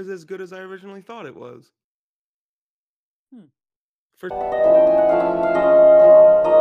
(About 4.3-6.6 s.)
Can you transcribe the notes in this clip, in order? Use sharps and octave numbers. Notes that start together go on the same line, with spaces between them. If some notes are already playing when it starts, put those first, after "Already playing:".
Already playing: G3 B3 F#5 A5
E5
D#5
F3 A3 C#4 E4 E5
G5
G#5
F#5
F3 A3 C#4 E4 F5
E5
F5
F3 G#3 C#4 D#5
F3 G#3 C#4
F3 A#3 D#4 D#5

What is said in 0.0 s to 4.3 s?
is as good as I originally thought it was. Hmm. For